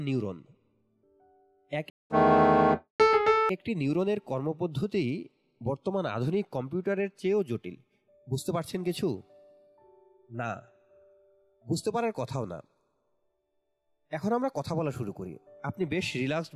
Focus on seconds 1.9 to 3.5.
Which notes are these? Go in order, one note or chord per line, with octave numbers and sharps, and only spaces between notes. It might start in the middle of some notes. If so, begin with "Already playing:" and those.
E2 D#3 A3
A4
G#4
A4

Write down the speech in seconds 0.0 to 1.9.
নিউরন। এক